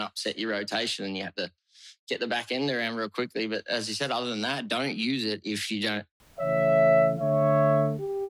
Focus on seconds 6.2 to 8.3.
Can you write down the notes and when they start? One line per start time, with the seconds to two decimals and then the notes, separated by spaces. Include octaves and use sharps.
6.39 C#3 E3 A3 C#5 E5
7.19 D3 A3 C#5 E5
7.98 G4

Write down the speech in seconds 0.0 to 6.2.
upset your rotation, and you had to get the back end around real quickly. But as you said, other than that, don't use it if you don't.